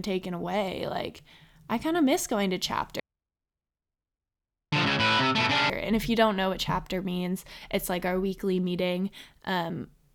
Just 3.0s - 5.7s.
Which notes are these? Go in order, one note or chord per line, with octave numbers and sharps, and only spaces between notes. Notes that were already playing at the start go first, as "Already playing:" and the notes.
D3 F3
C#2 C#3
A2 B4
C3
B2 A3
C#3 D4